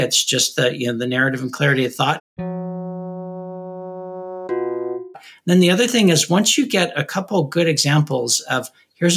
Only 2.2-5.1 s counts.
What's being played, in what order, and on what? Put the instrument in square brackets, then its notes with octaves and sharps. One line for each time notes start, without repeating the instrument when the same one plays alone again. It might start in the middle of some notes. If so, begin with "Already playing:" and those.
[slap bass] F3 [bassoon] F#3
[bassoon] B2 [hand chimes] F4 F#4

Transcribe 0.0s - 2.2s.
It's just the you know the narrative and clarity of thought.